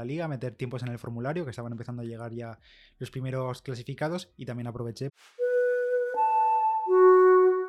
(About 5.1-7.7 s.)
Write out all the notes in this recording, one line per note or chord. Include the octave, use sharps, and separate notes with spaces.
B4
A5
F#4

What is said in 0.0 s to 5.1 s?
liga, a meter tiempos en el formulario, que estaban empezando a llegar ya los primeros clasificados, y también aproveché